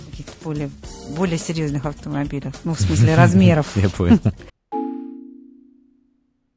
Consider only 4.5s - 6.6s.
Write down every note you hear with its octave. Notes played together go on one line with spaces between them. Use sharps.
B3 C#4 E4 A4 G#5